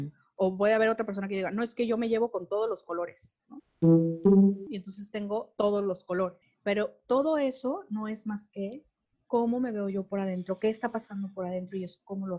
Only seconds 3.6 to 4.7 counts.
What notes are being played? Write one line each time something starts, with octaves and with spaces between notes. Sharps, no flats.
E3
G3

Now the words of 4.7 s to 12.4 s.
Y entonces tengo todos los colores. Pero todo eso no es más que cómo me veo yo por adentro, qué está pasando por adentro y eso cómo lo